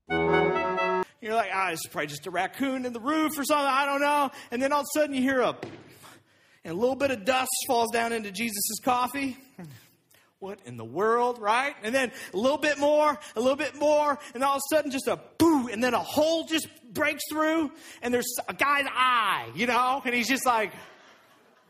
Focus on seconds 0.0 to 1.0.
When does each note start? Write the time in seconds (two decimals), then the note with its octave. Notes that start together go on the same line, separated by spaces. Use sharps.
0.10 E2 F#5
0.26 F#3
0.33 F#5
0.43 F#3
0.55 E5
0.61 F#3
0.77 F#3 E5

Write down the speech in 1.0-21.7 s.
You're like, ah, it's probably just a raccoon in the roof or something. I don't know. And then all of a sudden you hear a, and a little bit of dust falls down into Jesus' coffee. What in the world, right? And then a little bit more, a little bit more, and all of a sudden just a boo, and then a hole just breaks through, and there's a guy's eye, you know, and he's just like,